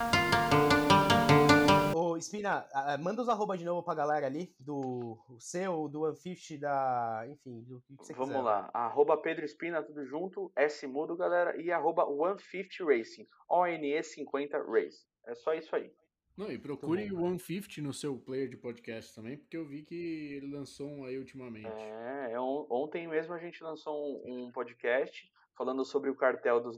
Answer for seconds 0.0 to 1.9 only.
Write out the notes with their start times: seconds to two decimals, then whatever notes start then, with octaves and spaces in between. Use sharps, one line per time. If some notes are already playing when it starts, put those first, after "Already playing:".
Already playing: A#3
0.13 F4
0.32 A#3
0.51 D3
0.70 D4
0.90 G3
1.10 A#3
1.29 D3
1.49 D4
1.68 G3